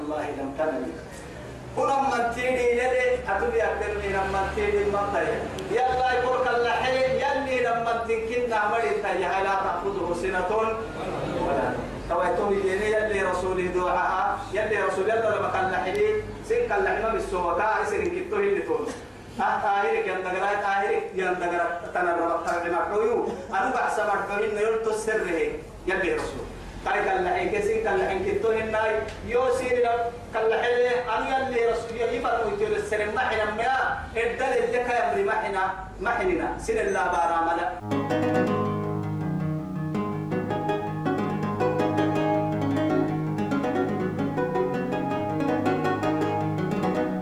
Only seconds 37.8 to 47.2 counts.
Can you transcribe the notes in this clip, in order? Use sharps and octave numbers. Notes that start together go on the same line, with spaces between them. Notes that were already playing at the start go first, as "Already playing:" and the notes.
Already playing: G#2
D#3 G#3 C#4
G#2 B3 D#4
B3 D#4
D#3
F#3 B3
G#2 G#3
D#3
G#2
D#3
F#2
D#3
F#2
D#3
G#2 G#3
D#3
G#2 F#3 B3
D#3 D#4 G#4
G#2 D#4 G#4
D#3
G#2 C#4 F#4
G#3
D#3
G#3
G#2 G#3
D#3 F#4 B4
G#2 D#4 G#4
D#3 D#4 G#4
G#2 D#4 G#4
D#3
G#2
C#4
D#3
D#4
G#2 C#4 F#4
D#3
G#2
G#3
D#3
G#3 C#4
G#2 B3 D#4
C#4 F#4
D#3
G#3
G#2 F#3 B3
D#3 G#3 C#4
F#2 F#4 B4
C#3 F#4 B4
F#2 F#3 B3
C#3 D#4 G#4
G#2 D#4 G#4
D#3
C#4
G#2 B3 D#4
D#3 C#4 F#4
G#2 C#4 F#4
D#3 D#4 G#4
G#2 D#4 G#4
D#3
F#2 F#3
G#3
D#3
F#3 B3
F#2 B3 D#4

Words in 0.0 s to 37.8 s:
الله لم تنم. كنا من تيني يلي أتبي أكترني لما تيني المطر يلا يقولك اللحي يلي لما تنكين نعمل تيها لا تأخذه سنة ولا تويتم يلي يلي رسوله دعاء يلي رسول يلي لما كان لحي سن كان لحي ما بالسوى كا سن كتو اللي تقول آهرك يندقرات آهرك يندقرات تنرى تنرى أنا بحسب أركبين نيرتو السر يلي رسول كاي كلا حين كسين كلا حين كتو هناي يوسير كلا حين أنا يلي رسول يفر ويتير السر ما حنا ما الدل اللي كيمري ما حنا ما حنا سن الله بارامنا